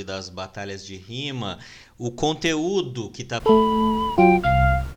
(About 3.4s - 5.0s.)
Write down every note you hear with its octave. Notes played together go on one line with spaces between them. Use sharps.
A3 A4 B5
F#3 F4 G5
C2 F5 F6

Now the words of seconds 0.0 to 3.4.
e das batalhas de rima, o conteúdo que está